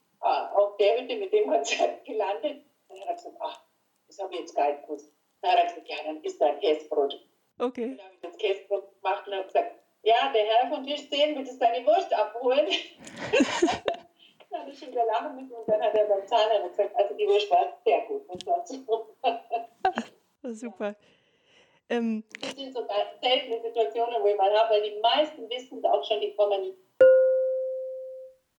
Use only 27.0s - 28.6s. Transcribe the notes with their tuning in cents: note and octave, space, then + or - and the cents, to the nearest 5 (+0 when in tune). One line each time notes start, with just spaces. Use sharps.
C5 -10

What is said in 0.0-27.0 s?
äh, auf der Hütte mit dem Konzert gelandet. Und er hat gesagt, ach, das habe ich jetzt gar nicht gewusst. Dann hat er gesagt, ja, dann isst du ein Käsebrot. Okay. Dann habe ich das Käsebrot gemacht und habe gesagt, ja, der Herr von Tisch 10 wird seine Wurst abholen. dann habe ich schon wieder lachen müssen und dann hat er beim Zahner gesagt, also die Wurst war sehr gut. Das war super. super. Ähm, das sind so seltene Situationen, wo ich mal habe, weil die meisten wissen es auch schon, die kommen